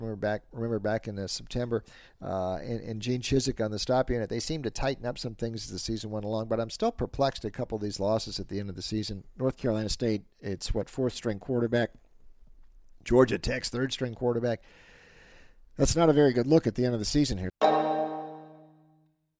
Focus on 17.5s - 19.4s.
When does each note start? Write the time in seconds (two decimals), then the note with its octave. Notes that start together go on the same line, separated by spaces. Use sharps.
17.62 D#3 D#5 G5